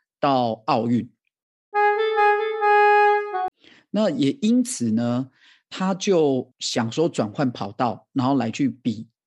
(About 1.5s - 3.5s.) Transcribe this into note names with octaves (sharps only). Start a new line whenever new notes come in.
G#4
A4
G#4
A4
G#4
F#4